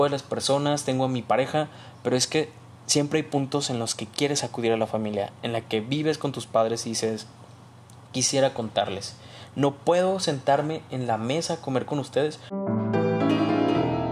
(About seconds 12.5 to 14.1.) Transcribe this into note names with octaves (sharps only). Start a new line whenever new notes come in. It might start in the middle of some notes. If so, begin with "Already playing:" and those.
Already playing: G3
A2
E3 G4
C#4 E4
D#4
E4
G#3 F4
D#4
E1 E4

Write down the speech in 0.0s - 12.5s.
a las personas, tengo a mi pareja, pero es que siempre hay puntos en los que quieres acudir a la familia, en la que vives con tus padres y dices, quisiera contarles. No puedo sentarme en la mesa a comer con ustedes